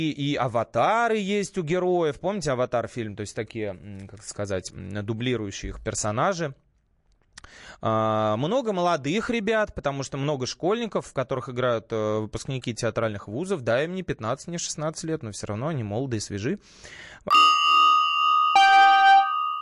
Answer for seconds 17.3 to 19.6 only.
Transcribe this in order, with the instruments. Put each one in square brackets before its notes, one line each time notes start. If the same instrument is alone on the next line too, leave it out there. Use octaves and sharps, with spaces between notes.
[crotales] D6 D#6 F7
[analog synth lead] G5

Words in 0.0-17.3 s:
и аватары есть у героев. Помните аватар фильм? То есть такие, как сказать, дублирующие их персонажи. А, много молодых ребят, потому что много школьников, в которых играют э, выпускники театральных вузов. Да, им не 15, не 16 лет, но все равно они молодые свежи, в